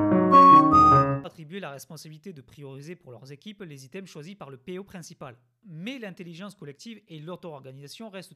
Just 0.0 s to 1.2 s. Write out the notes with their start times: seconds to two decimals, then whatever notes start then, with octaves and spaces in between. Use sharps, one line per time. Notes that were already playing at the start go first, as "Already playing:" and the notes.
Already playing: G#2
0.11 F#3
0.32 C#4 C#6
0.51 D#3
0.72 E1 D#6
0.92 C#3